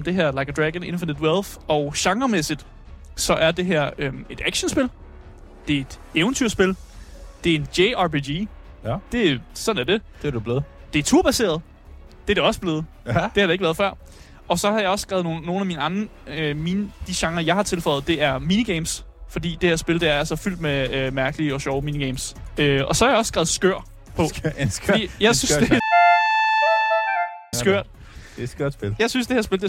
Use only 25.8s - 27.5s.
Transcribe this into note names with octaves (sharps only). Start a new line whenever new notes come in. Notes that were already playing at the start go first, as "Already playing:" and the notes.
Already playing: A5
F5
D5
E5
E5
G5
F5